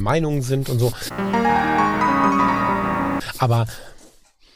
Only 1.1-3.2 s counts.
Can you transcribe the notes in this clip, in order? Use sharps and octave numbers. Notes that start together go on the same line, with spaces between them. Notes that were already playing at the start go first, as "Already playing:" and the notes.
Already playing: A#1
G3
A#3 A#5
D#2 G#5
G5 A#5
D#4
G#3 A#5 C#6
B1
B5 D#6
C#4
G3 D#6
C#6
A#1 B5
A#5 C#6
A#1
G3
E2
C#4